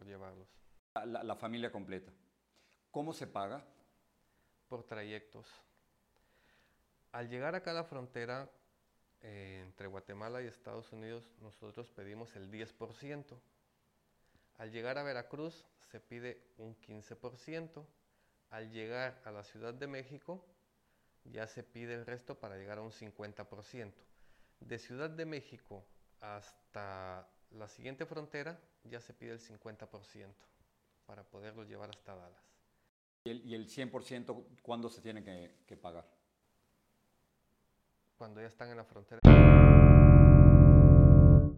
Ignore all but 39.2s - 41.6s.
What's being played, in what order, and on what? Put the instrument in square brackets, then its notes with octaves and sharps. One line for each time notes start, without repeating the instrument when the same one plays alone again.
[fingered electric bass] F1 D2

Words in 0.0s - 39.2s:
llevarlos. La, la, familia completa. ¿Cómo se paga? Por trayectos. Al llegar acá a la frontera eh, entre Guatemala y Estados Unidos, nosotros pedimos el 10%. Al llegar a Veracruz se pide un 15%. Al llegar a la Ciudad de México ya se pide el resto para llegar a un 50%. De Ciudad de México hasta la siguiente frontera ya se pide el 50% para poderlo llevar hasta Dallas. ¿Y el, y el 100% cuándo se tiene que, que, pagar? Cuando ya están en la frontera